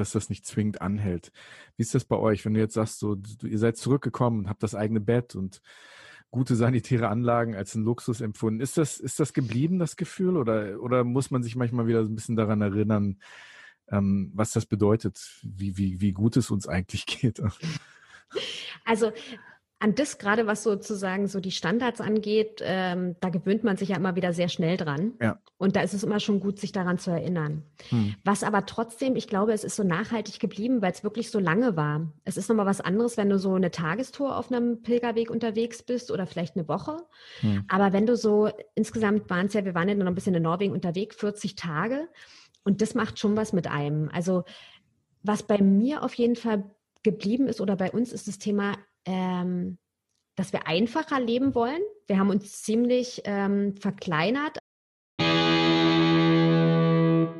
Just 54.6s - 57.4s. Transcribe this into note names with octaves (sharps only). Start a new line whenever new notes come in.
E3 G#4